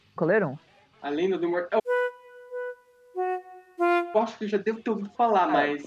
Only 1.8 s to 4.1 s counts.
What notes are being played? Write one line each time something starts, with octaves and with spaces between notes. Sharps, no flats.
B4
B4
F#4
F4